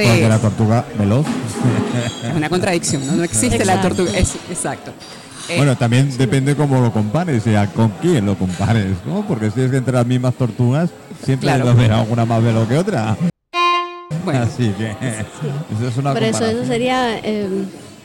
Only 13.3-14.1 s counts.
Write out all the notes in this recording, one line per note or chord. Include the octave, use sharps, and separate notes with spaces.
F4